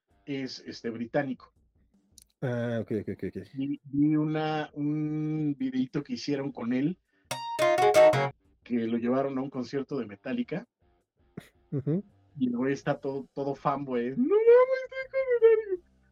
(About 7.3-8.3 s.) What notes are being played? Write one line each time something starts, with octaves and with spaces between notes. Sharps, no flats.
A#5
D#4 F4
G#3 F#4
D#3 D#4 F#4 A4
C#3 F#3 A#3 C#4